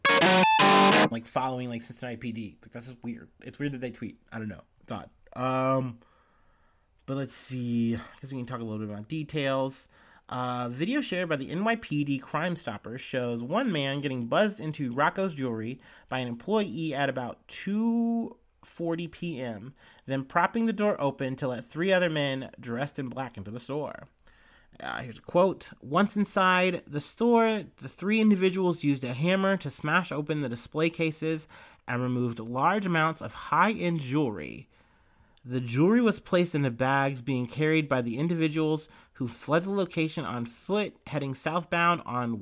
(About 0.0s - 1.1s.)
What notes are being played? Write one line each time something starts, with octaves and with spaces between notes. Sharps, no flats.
A#4 C#5
E3 F#3
A5
D3 G3
D#2 G#2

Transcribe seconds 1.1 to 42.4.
like following like Cincinnati PD. Like that's just weird. It's weird that they tweet. I don't know. It's odd. Um, but let's see. Guess we can talk a little bit about details. Uh, video shared by the NYPD Crime Stoppers shows one man getting buzzed into Rocco's jewelry by an employee at about two 40 p.m., then propping the door open to let three other men dressed in black into the store. Uh, here's a quote Once inside the store, the three individuals used a hammer to smash open the display cases and removed large amounts of high end jewelry. The jewelry was placed into bags being carried by the individuals who fled the location on foot, heading southbound on